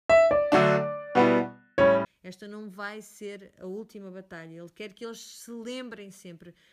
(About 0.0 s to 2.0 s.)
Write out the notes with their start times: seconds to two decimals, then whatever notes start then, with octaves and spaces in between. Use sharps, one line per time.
0.09 E5
0.31 D5
0.52 D3 F#3 A3 D4
1.15 B2 G3 B3 E4
1.78 A2 G3 C#4 C#5